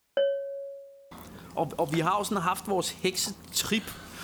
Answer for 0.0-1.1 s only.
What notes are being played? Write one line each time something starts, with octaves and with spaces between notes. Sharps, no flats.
C#5